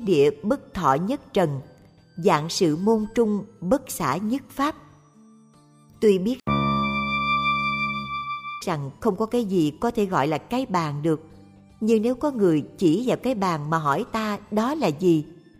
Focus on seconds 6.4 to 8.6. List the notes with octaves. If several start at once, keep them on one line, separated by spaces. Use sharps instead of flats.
C#2 D6